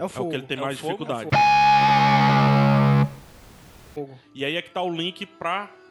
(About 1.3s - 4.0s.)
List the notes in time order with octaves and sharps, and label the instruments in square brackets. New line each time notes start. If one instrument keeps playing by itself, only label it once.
[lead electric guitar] C#2 G#5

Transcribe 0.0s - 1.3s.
É o fogo. que ele tem É o mais fogo? dificuldade.